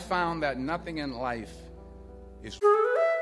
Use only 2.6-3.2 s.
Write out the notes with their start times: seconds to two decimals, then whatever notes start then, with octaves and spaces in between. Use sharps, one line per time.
2.62 G#4
2.74 A4
2.85 B4
2.96 E5